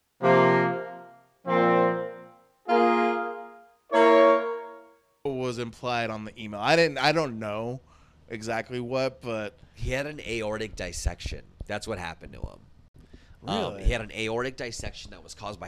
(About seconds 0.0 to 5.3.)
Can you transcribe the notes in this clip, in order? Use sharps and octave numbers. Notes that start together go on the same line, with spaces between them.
C3 F3 A#3
A#2 F3 C4
A#3 F4 G#4
A#3 E4 A#4 C#5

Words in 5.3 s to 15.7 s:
was implied on the email. I didn't. I don't know exactly what, but He had an aortic dissection. That's what happened to him. Um, he had an aortic dissection that was caused by